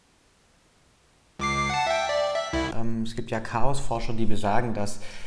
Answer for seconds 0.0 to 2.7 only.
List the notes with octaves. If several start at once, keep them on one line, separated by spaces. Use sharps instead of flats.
C#2 D6 C7
F#5 A5
E5 G5
D5
E5
C2 E4